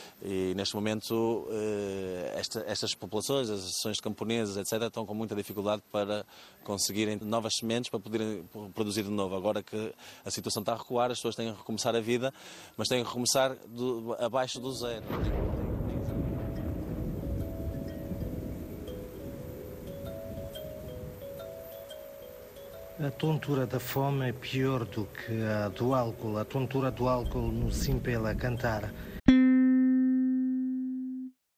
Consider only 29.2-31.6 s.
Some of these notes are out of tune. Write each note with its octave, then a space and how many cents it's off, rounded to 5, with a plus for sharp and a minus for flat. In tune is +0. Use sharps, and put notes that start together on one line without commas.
C4 -25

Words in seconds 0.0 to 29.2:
E neste momento, uh, esta, estas populações, as associações de camponeses, etc., estão com muita dificuldade para conseguirem novas sementes para poderem produzir de novo. Agora que a situação está a recuar, as pessoas têm que recomeçar a vida, mas têm que recomeçar do, abaixo do zero. A tontura da fome é pior do que a do álcool. A tontura do álcool nos impela a cantar,